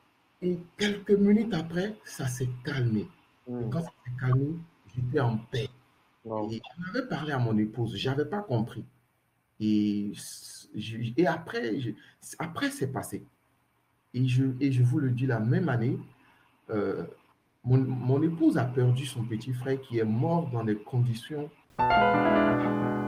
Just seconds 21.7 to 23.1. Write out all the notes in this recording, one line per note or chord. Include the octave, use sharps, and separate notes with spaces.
B2 A5
F5
G#3 B4
B2 D4
G#3 E4
D4
B2
G#3
B2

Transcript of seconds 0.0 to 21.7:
Et quelques minutes après, ça s'est calmé. Hmm. quand s'est calmé, j'étais en paix. Et j'avais parlé à mon épouse, je n'avais pas compris. Et et après, après c'est passé. Et je, et je vous le dis, la même année, euh, mon, mon, épouse a perdu son petit frère qui est mort dans des conditions